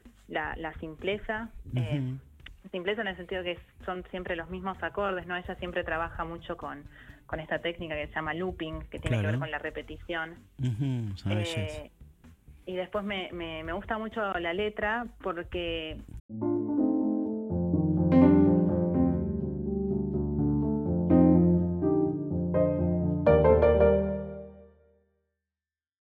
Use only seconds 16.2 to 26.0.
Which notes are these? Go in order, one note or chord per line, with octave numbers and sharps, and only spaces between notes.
A2
D4 F4
A3
D4
A3 C4 D#4
A3
A3
F2
D#3
F2
C4
G3 D4
F2
F2
D2 C4
G3
D2
G3
D2
D2
D3
A3
F2
F2 C4 D#4
F3
F3
D3 D#4 G4
D3
F2
D3 C5 D#5
F2
D3
D#2 A#4 D5
A4 C5
D#2
A#4 D5
G3
A#4 D5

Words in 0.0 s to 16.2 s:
la, la simpleza. eh, simpleza en el sentido que son siempre los mismos acordes, ¿no? Ella siempre trabaja mucho con, con esta técnica que se llama looping, que tiene que ver con la repetición. Eh, y después me, me, me gusta mucho la letra porque